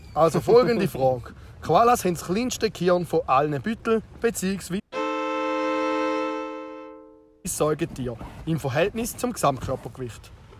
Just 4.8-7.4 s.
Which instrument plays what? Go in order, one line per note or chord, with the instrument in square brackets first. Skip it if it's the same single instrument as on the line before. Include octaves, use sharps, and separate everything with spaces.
[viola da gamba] D#4 A4 C5